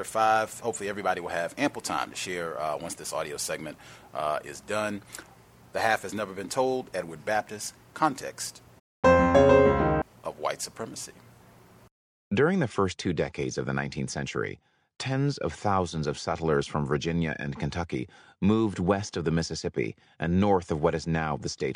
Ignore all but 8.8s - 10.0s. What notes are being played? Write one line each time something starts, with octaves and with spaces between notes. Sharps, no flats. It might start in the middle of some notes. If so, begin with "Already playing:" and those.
F2 C5
F2
C#3 C#5
C#3 C5
C#2
D#3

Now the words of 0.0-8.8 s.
five. Hopefully, everybody will have ample time to share uh, once this audio segment uh, is done. The half has never been told. Edward Baptist. Context